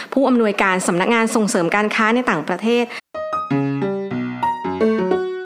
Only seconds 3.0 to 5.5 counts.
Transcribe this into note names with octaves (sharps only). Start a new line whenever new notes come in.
D#5
D#6
C#3
G3
B1
A#5
F#2
A3
F#3
F#4